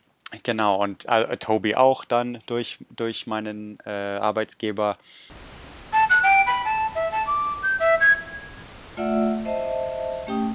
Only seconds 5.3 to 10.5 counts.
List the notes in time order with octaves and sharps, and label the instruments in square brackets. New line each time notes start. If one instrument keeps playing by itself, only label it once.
[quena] A5
F#6
G5
B5
A5
E5
A5
D6
G6
E5
G#6
[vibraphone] A3 F4 D5 E5 F#5 E6
C5 D#5 E5 A5
A3 C#4 G4 G5 D#6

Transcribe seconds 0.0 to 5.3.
genau, und äh, Toby auch dann durch, durch meinen äh, Arbeitsgeber.